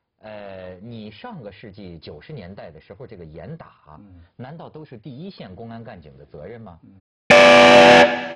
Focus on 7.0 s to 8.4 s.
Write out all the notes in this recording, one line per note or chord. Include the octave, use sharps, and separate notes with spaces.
B3 D5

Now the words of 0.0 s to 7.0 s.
呃，你上个世纪九十年代的时候，这个严打，难道都是第一线公安干警的责任吗？